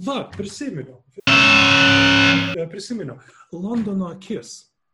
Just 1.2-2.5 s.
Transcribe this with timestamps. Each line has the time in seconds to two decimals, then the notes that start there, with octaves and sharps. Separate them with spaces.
1.28 C#4 E5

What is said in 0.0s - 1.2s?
Va, prisiminiau,